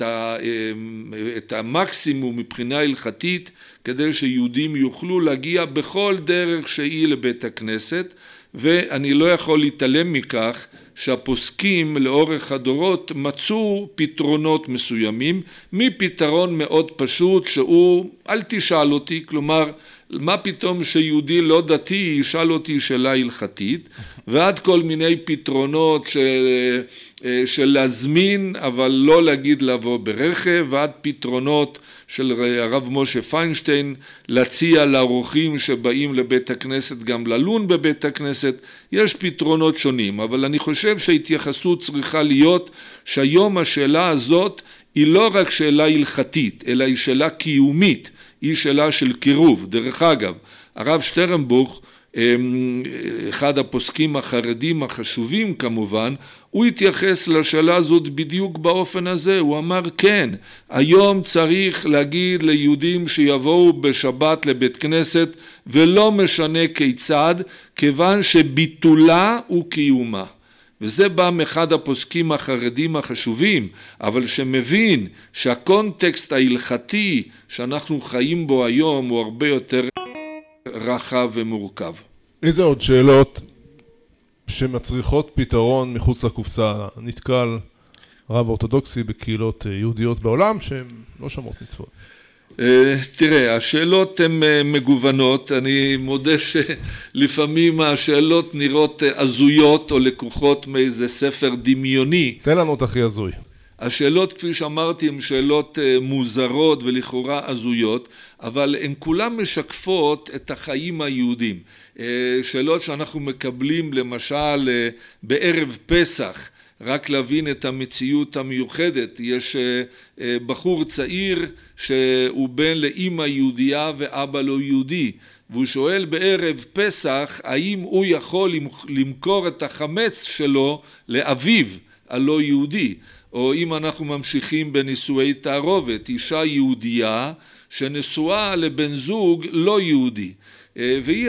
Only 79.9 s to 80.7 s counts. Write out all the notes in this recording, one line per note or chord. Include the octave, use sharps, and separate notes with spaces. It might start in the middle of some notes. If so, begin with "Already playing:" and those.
F#4
B3
D#4